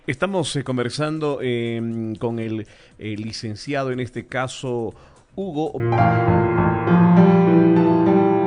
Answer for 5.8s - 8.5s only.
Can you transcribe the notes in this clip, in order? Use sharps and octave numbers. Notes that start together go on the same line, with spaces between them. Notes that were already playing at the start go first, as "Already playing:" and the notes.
Already playing: A#2
G5
A1 F5
A1
A1
F3
G3
E3
E3 A5
G3